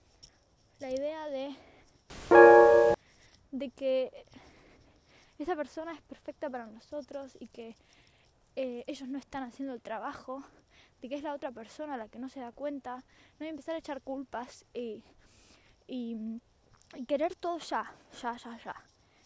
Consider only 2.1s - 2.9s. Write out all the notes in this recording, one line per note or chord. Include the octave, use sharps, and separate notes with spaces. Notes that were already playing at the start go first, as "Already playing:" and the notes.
F4 A#4 C#5 D5 G#5